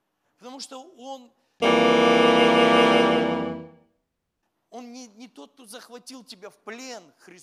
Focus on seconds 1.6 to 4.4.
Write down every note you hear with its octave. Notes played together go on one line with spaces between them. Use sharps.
F2 E3 G3 A#3